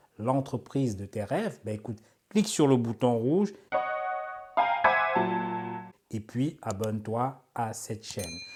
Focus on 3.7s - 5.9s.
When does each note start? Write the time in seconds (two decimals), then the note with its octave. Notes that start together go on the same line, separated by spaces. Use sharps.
3.72 C#5 D#5 F#5
4.57 F5 G5 G#5 A#5
4.84 C5 E5 F#5 G#5 D6 G#6
5.15 A#2 F#3 A5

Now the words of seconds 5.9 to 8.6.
et puis abonne-toi à cette chaîne.